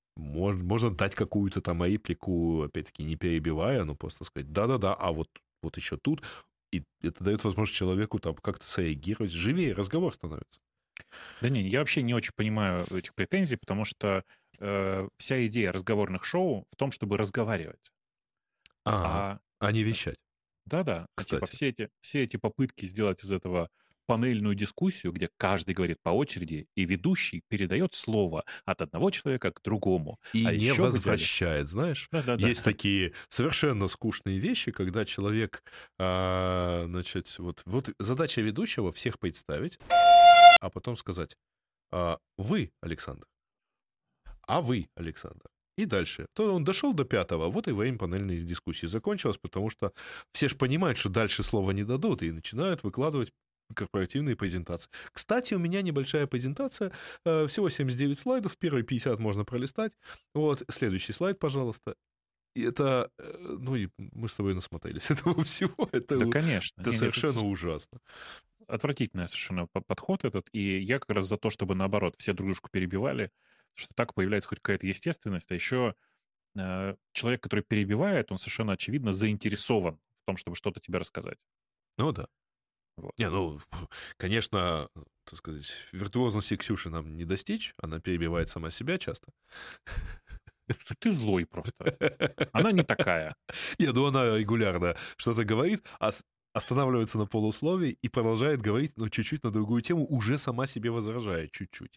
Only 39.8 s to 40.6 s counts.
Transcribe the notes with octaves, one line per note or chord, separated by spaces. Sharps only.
F5